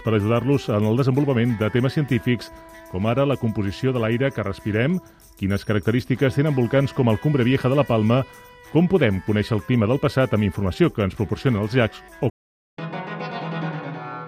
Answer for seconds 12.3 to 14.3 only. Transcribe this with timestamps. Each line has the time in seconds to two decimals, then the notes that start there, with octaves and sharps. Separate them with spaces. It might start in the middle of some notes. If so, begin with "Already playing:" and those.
12.78 E3 G#3
12.93 F#3 A#3
13.07 E3 G#3
13.20 G#3 B3
13.31 F#3 A#3
13.41 E3 G#3
13.51 E3 G#3
13.62 D#3 F#3
13.73 B2 D#3
13.83 C#3
13.94 B2